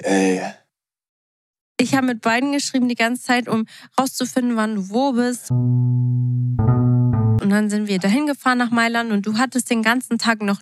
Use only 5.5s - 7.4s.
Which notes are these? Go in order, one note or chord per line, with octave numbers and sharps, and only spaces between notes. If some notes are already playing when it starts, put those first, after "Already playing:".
Already playing: B2
A2
B2
A2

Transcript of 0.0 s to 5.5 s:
ey. Ich habe mit beiden geschrieben die ganze Zeit, um rauszufinden, wann du wo bist.